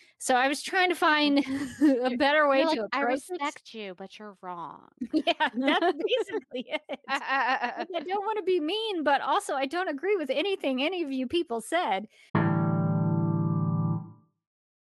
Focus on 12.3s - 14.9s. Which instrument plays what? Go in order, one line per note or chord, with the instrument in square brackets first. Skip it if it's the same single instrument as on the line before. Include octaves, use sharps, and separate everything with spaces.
[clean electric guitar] A2 D3 E3 G3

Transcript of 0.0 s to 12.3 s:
So I was trying to find a better way You're to like, I approach it. respect you, but you're wrong. Yeah, that's basically it. Like, I don't want to be mean, but also I don't agree with anything any of you people said.